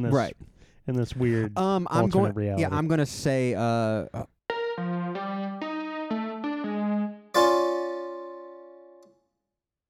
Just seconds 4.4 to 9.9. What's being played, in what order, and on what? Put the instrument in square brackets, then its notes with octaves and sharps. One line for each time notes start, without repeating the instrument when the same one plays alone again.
[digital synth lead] A#4
F3
G3
D#4
A3
D4
G#3
[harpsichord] C#4 F4 D5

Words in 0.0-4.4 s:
this Right. in this weird. Um, I'm alternate going. reality. Yeah, I'm going to say uh,